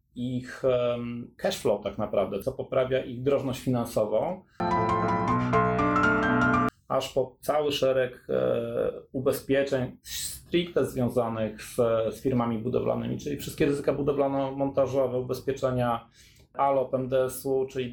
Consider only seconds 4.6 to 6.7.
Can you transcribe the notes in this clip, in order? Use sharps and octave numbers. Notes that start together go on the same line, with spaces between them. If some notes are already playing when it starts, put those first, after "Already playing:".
Already playing: B1 A2 F3 A3 G5 A5 E6
B5
A2
C6
B1
B5
B2 C6
B1 C6
D4 D6
E6
A3 F6
G6
B2
F6
D6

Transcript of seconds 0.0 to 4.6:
ich cash flow tak naprawdę, co poprawia ich drożność finansową,